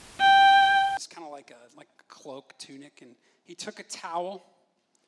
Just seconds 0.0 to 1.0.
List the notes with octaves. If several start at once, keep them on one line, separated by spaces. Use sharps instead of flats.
G5